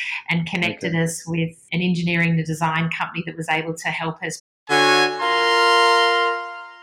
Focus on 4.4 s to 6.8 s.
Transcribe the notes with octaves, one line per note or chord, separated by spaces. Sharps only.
D3 F#4 C#5 G#5
F4 A#4 A#5 C6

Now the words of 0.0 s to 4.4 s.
and connected okay. us with an engineering and design company that was able to help us.